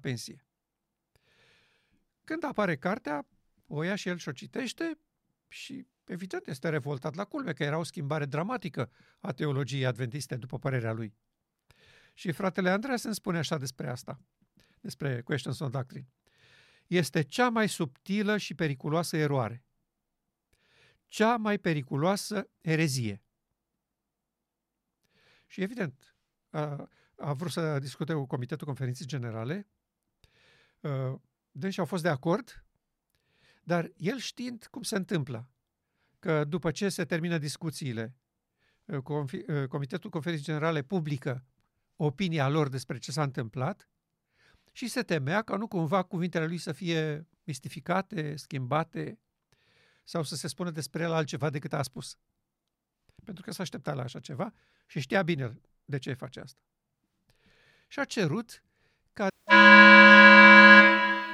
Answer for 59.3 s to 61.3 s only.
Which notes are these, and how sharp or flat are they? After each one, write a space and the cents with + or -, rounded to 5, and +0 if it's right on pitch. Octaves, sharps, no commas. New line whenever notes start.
G#3 -5 E4 +0 C#5 +0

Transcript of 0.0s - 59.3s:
pensie. Când apare cartea, o ia și el și o citește și evident este revoltat la culme, că era o schimbare dramatică a teologiei adventiste, după părerea lui. Și fratele Andreea se spune așa despre asta, despre Questions on Doctrine. Este cea mai subtilă și periculoasă eroare. Cea mai periculoasă erezie. Și evident, a, a vrut să discute cu Comitetul Conferinței Generale, deci au fost de acord, dar el știind cum se întâmplă, că după ce se termină discuțiile, Comitetul Conferinței Generale publică opinia lor despre ce s-a întâmplat și se temea ca nu cumva cuvintele lui să fie mistificate, schimbate sau să se spună despre el altceva decât a spus pentru că s-a așteptat la așa ceva și știa bine de ce face asta. Și a cerut ca